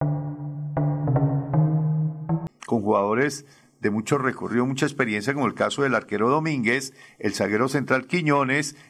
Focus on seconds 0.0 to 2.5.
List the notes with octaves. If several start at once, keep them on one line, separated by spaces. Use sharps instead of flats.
D3
D3
C3
C#3
D#3
E3